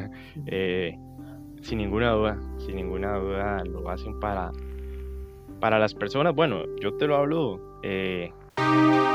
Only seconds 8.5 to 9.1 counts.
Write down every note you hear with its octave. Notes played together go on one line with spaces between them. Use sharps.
C3 D#4 G4
G4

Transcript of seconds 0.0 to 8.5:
eh, sin ninguna duda, sin ninguna duda lo hacen para, para las personas. Bueno, yo te lo hablo eh,